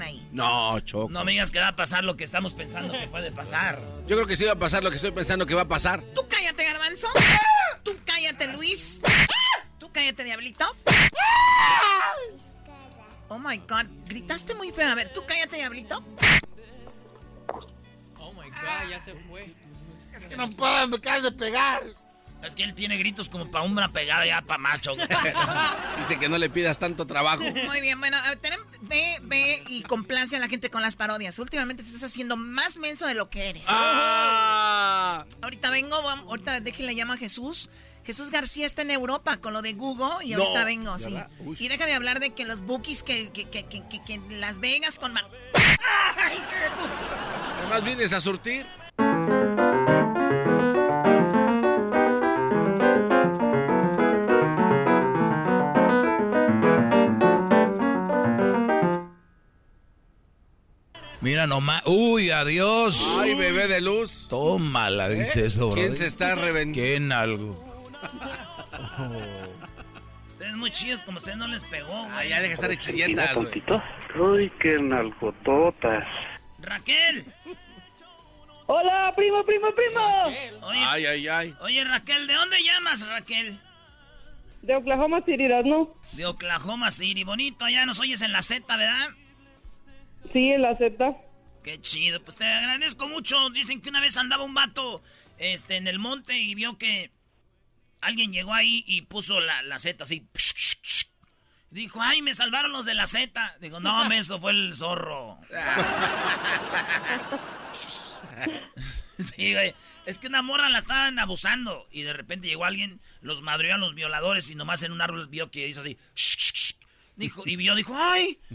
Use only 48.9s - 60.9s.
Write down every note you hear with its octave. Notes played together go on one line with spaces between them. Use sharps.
A3 C#4
E3
G#3 C4
G#3
B3 D4 F4
C3
D#3 G3 C4 D#4
A3
C#4 F4
C#3
E3 G#3 B3
B3
D4 F#4
D3
G3 A#3 D#4 G4
F3
A3 C4
A#3
D4 F#4
G#3
B3 D#4 G4
B3
E4 G4
C3
E3 G#3
G3
B3 D4 G4 C5
G#3
C4 F4 G#4 C#5
F3
A#3 D4
C#3
F#3 B3 E4 A4
F3
G#3 B3 E4 G#4
G#3
B3 D#4 F#4 A#4
D#3
F#3 A3
C#3
F#3 B3 E4 G#4
C3
E3
A3
D#3
F#3 B3
D3
F#3 A3 C4 D#4
B3
E4 A4
G#3
B3 D#4
A2
E3 G#3 B3 E4
A#2
G3 A#3 D4
A2
F3 A3 D4 F#4
F#3
A3 D4 G4 B4
G3
A#3 C#4
F#3
B3 D4
A#2
G3 B3
A#3
D#4 G4
F3